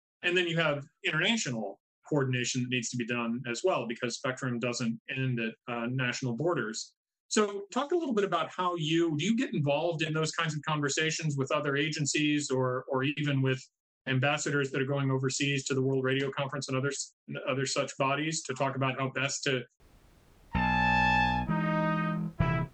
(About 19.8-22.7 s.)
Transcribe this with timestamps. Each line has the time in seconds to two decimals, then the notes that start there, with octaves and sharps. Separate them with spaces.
20.54 B1 G#5 A5
21.49 E3 G#3 D#4
22.40 D#1 C3 E3 E4